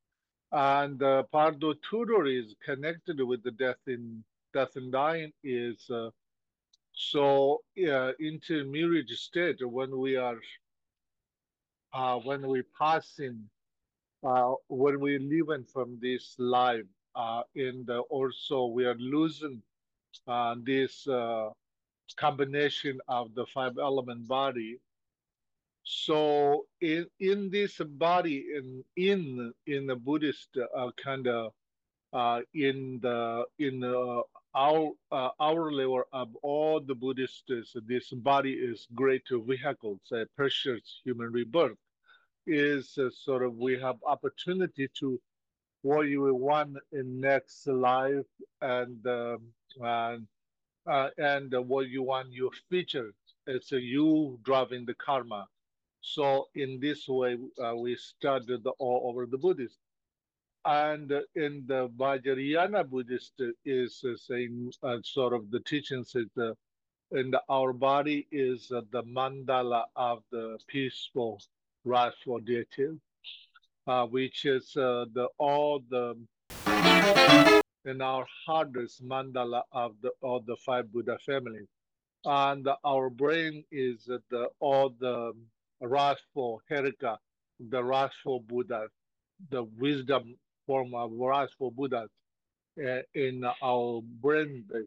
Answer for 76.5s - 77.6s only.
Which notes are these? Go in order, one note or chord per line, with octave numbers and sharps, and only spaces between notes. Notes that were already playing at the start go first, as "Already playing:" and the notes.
G2
F2 E4 A4
G3
A3 C4 F4
C#3 C#4 E5
D#4 G#4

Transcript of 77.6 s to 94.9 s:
in our heart is mandala of the all the five Buddha families and our brain is the all the wrathful Heruka, the wrathful Buddha, the wisdom form of wrathful Buddha uh, in our brain.